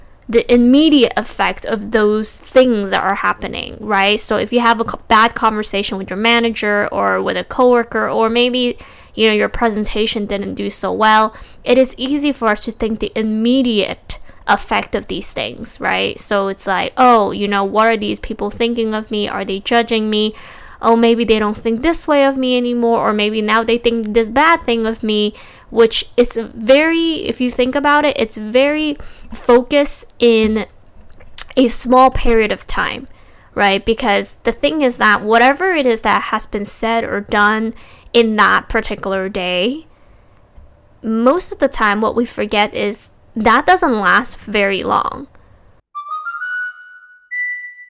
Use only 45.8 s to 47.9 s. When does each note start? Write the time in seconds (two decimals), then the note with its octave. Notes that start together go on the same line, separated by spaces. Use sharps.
45.95 D6
46.10 D#6
46.25 F6
46.40 F#6
47.32 B6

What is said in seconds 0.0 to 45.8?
the immediate effect of those things that are happening, right? So, if you have a bad conversation with your manager or with a coworker, or maybe you know your presentation didn't do so well, it is easy for us to think the immediate effect of these things, right? So it's like, oh, you know, what are these people thinking of me? Are they judging me? oh, maybe they don't think this way of me anymore, or maybe now they think this bad thing of me, which it's very, if you think about it, it's very focused in a small period of time, right? Because the thing is that whatever it is that has been said or done in that particular day, most of the time, what we forget is that doesn't last very long.